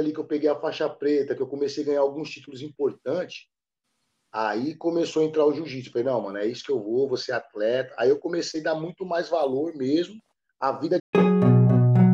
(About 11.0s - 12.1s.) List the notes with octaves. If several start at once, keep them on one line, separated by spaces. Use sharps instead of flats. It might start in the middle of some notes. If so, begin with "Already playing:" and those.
F#3 G#4
B2
B2
F#3